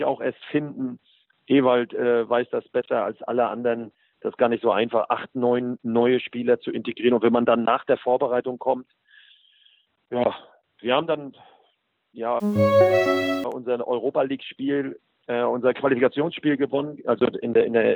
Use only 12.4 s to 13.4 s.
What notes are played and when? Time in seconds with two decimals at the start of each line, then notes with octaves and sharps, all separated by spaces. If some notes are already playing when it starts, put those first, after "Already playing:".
Already playing: G#3
12.56 G#2 C#5
12.81 F#4
12.93 E5
13.06 C#4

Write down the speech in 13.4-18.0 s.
unser Europa League-Spiel, äh, unser Qualifikationsspiel gewonnen, also in der, in, der,